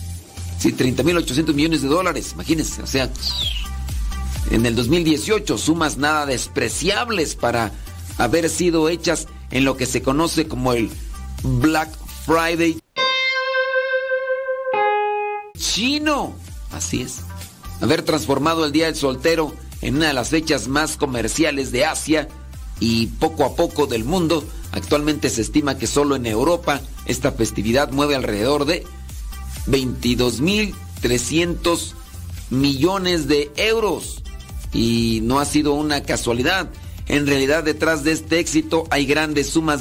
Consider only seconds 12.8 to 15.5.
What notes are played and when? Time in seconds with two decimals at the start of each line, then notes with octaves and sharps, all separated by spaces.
12.98 C5
14.74 G#4